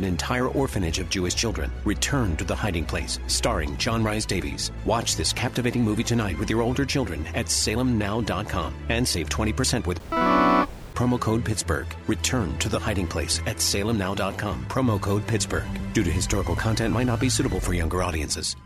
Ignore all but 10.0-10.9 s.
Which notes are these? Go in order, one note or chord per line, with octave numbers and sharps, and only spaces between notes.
F#3 B3 C#4 D4 E4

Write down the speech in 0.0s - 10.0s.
entire orphanage of Jewish children. Return to the Hiding Place, starring John Rhys Davies. Watch this captivating movie tonight with your older children at salemnow.com and save 20% with